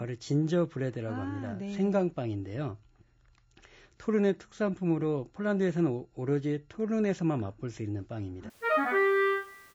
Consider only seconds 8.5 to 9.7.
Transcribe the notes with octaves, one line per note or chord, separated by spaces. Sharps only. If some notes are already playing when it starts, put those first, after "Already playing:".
A#4
D#5
C#4
B3
G4